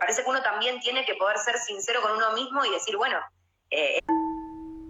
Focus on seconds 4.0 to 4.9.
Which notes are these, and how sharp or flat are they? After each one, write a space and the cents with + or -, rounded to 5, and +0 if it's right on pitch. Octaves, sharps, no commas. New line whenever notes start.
E4 -45